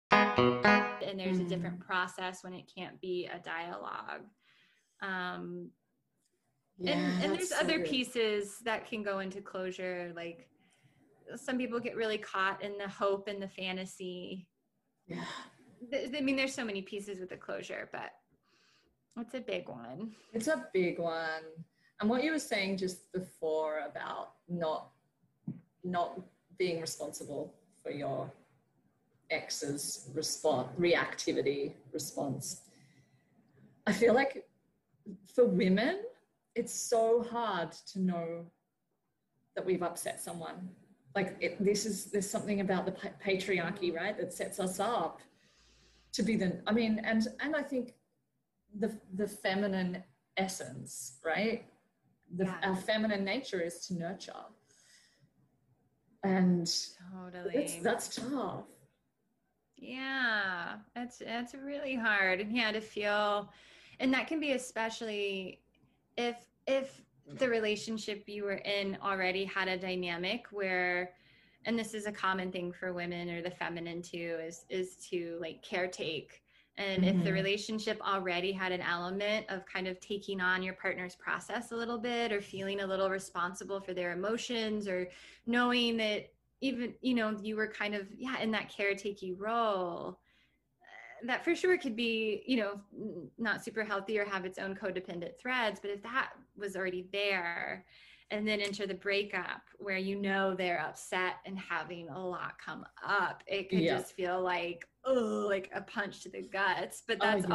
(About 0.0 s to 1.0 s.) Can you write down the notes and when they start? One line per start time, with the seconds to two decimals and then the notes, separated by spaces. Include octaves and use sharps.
0.12 G#3 B3
0.38 B2
0.65 G#3 B3